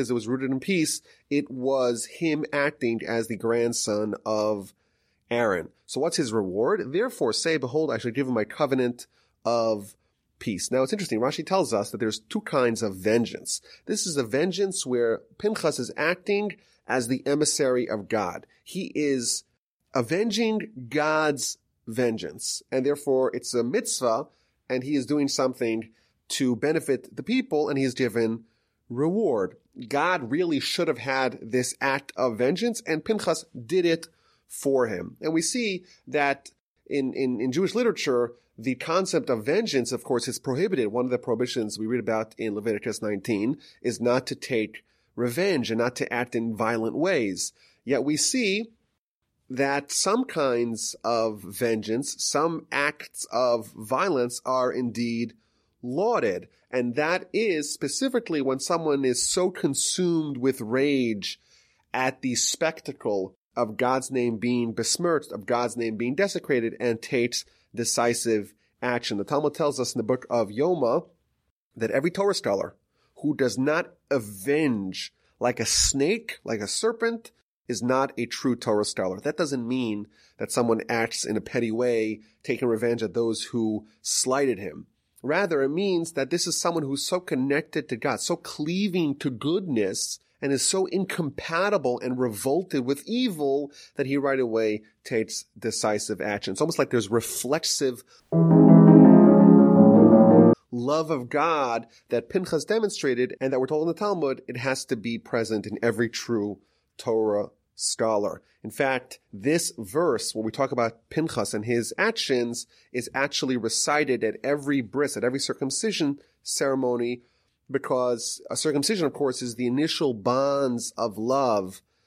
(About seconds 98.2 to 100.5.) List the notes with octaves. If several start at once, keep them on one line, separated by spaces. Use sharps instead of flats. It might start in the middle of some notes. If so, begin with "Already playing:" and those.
E3
G#3 C4 D#4
E3
G#3 C4 D#4
F3
G#3 C#4
F3
G#3 C#4
A2
F3 A#3 D#4
A2
F3 A#3 D#4